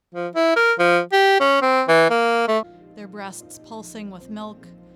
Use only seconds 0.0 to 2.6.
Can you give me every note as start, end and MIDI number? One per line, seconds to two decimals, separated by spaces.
0.15 0.27 53
0.35 0.54 64
0.56 0.73 70
0.79 1.00 53
1.12 1.40 67
1.40 1.58 61
1.62 1.83 60
1.88 2.08 52
2.10 2.47 58
2.48 2.58 57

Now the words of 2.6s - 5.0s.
their breasts pulsing with milk,